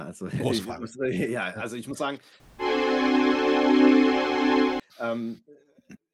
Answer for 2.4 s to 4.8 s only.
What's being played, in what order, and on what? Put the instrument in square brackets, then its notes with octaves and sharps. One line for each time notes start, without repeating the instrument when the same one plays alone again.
[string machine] C4 D4 F#4 A4 G#5 C6